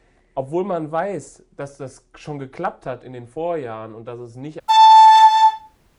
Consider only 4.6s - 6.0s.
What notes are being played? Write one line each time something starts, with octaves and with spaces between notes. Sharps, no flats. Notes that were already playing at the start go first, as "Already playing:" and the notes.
A5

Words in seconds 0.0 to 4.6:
obwohl man weiß, dass das schon geklappt hat in den Vorjahren und dass es nicht